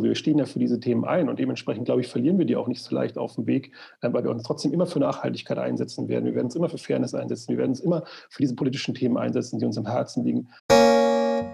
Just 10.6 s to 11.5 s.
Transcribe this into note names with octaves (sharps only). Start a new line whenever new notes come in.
A#3 C#4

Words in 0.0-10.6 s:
Wir stehen ja für diese Themen ein und dementsprechend, glaube ich, verlieren wir die auch nicht so leicht auf dem Weg, äh, weil wir uns trotzdem immer für Nachhaltigkeit einsetzen werden. Wir werden uns immer für Fairness einsetzen. Wir werden uns immer für diese politischen Themen einsetzen, die uns im Herzen liegen.